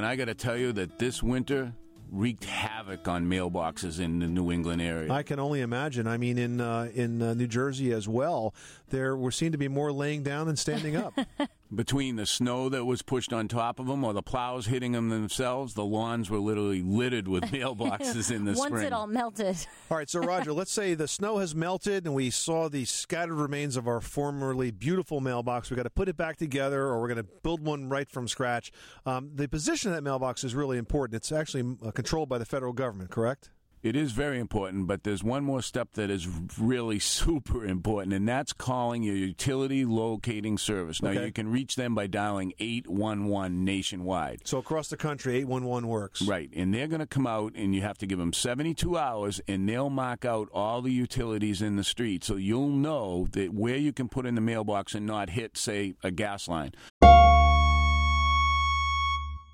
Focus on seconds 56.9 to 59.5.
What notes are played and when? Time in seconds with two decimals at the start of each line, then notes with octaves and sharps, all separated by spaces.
57.02 D2 F5 C#6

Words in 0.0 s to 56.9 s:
And I got to tell you that this winter wreaked havoc on mailboxes in the New England area. I can only imagine. I mean, in uh, in uh, New Jersey as well, there were seen to be more laying down than standing up. Between the snow that was pushed on top of them or the plows hitting them themselves, the lawns were literally littered with mailboxes in the Once spring. it all melted. All right, so Roger, let's say the snow has melted and we saw the scattered remains of our formerly beautiful mailbox. We've got to put it back together, or we're going to build one right from scratch. Um, the position of that mailbox is really important. It's actually uh, controlled by the federal government, correct? It is very important, but there's one more step that is really super important, and that's calling your utility locating service. Now, Okay. you can reach them by dialing 811 nationwide. So across the country, 811 works. Right, and they're going to come out, and you have to give them 72 hours, and they'll mark out all the utilities in the street, so you'll know that where you can put in the mailbox and not hit, say, a gas line,